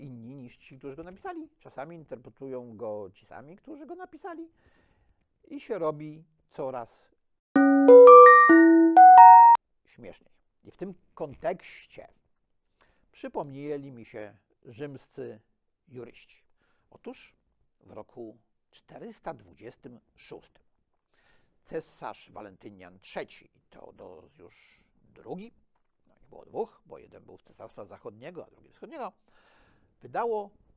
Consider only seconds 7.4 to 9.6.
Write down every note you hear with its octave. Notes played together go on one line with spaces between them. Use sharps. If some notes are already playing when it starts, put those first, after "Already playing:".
C#4
B4
D6
A#6
E4
F#5
A#5